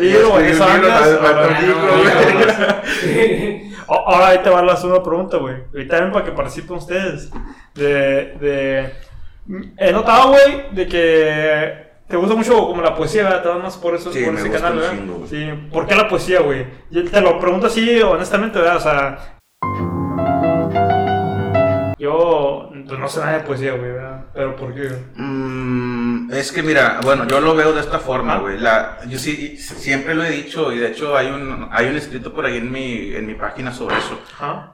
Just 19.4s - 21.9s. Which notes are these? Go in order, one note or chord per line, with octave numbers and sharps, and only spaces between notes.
G1 C6
F2
C#3
F2
E5
C#3 F5
E3 E5
G2
G2 F5
G2 F#5
G2 F#5
G#1
G2
C#3 E5